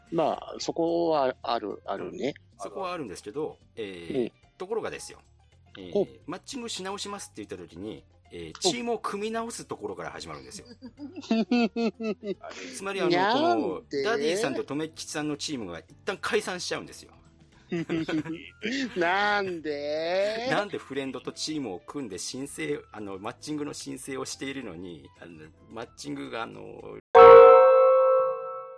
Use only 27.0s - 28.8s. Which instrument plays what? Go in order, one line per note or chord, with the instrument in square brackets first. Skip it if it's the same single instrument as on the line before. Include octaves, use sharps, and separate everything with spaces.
[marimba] A#4 F#5 A#5 [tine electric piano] C5 C#6 E6